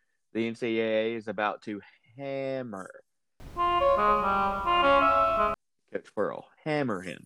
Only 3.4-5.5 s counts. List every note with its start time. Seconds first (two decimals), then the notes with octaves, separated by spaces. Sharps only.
3.58 F4
3.81 C#5
3.98 G#3
4.22 G3
4.66 F4
4.82 C#4
5.01 E5
5.38 G#3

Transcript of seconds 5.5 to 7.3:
Coach Pearl, hammer him.